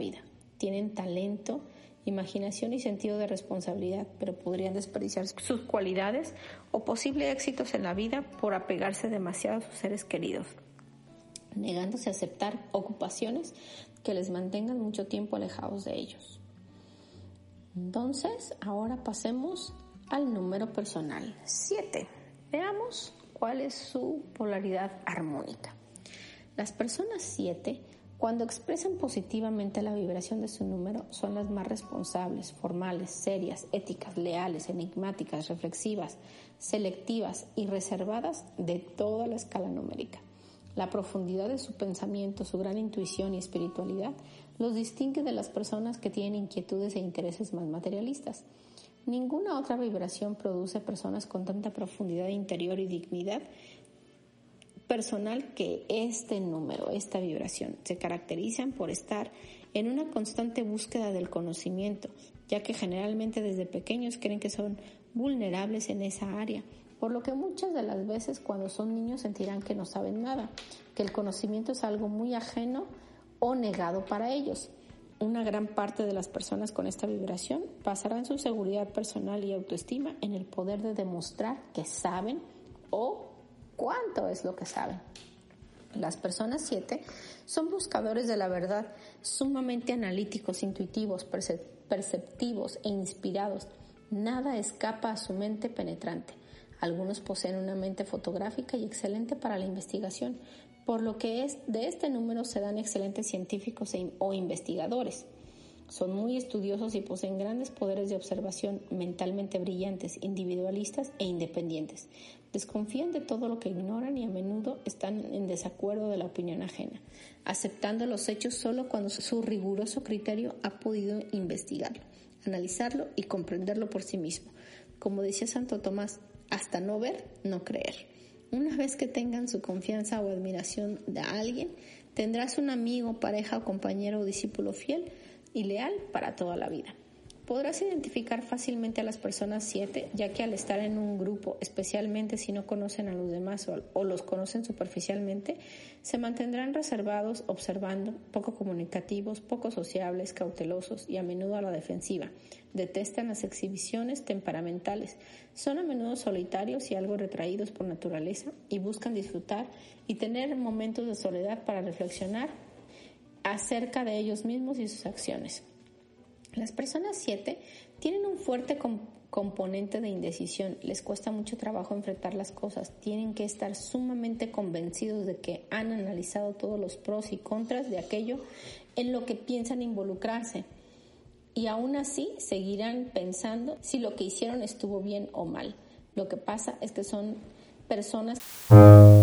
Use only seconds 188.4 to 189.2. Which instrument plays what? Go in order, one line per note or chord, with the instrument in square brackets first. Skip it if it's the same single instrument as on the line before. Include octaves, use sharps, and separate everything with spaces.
[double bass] G#2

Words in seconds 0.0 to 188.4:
vida. Tienen talento, imaginación y sentido de responsabilidad, pero podrían desperdiciar sus cualidades o posibles éxitos en la vida por apegarse demasiado a sus seres queridos, negándose a aceptar ocupaciones que les mantengan mucho tiempo alejados de ellos. Entonces, ahora pasemos al número personal 7. Veamos cuál es su polaridad armónica. Las personas 7, cuando expresan positivamente la vibración de su número, son las más responsables, formales, serias, éticas, leales, enigmáticas, reflexivas, selectivas y reservadas de toda la escala numérica. La profundidad de su pensamiento, su gran intuición y espiritualidad los distingue de las personas que tienen inquietudes e intereses más materialistas. Ninguna otra vibración produce personas con tanta profundidad interior y dignidad personal que este número, esta vibración. Se caracterizan por estar en una constante búsqueda del conocimiento, ya que generalmente desde pequeños creen que son vulnerables en esa área por lo que muchas de las veces cuando son niños sentirán que no saben nada, que el conocimiento es algo muy ajeno o negado para ellos. Una gran parte de las personas con esta vibración pasarán su seguridad personal y autoestima en el poder de demostrar que saben o cuánto es lo que saben. Las personas 7 son buscadores de la verdad, sumamente analíticos, intuitivos, perceptivos e inspirados. Nada escapa a su mente penetrante. Algunos poseen una mente fotográfica y excelente para la investigación, por lo que es, de este número se dan excelentes científicos e o investigadores. Son muy estudiosos y poseen grandes poderes de observación, mentalmente brillantes, individualistas e independientes. Desconfían de todo lo que ignoran y a menudo están en desacuerdo de la opinión ajena, aceptando los hechos solo cuando su riguroso criterio ha podido investigarlo, analizarlo y comprenderlo por sí mismo. Como decía Santo Tomás, hasta no ver, no creer. Una vez que tengan su confianza o admiración de alguien, tendrás un amigo, pareja compañero o discípulo fiel y leal para toda la vida. Podrás identificar fácilmente a las personas siete, ya que al estar en un grupo, especialmente si no conocen a los demás o, los conocen superficialmente, se mantendrán reservados, observando, poco comunicativos, poco sociables, cautelosos y a menudo a la defensiva. Detestan las exhibiciones temperamentales, son a menudo solitarios y algo retraídos por naturaleza y buscan disfrutar y tener momentos de soledad para reflexionar acerca de ellos mismos y sus acciones. Las personas 7 tienen un fuerte componente de indecisión, les cuesta mucho trabajo enfrentar las cosas, tienen que estar sumamente convencidos de que han analizado todos los pros y contras de aquello en lo que piensan involucrarse. Y aún así seguirán pensando si lo que hicieron estuvo bien o mal. Lo que pasa es que son personas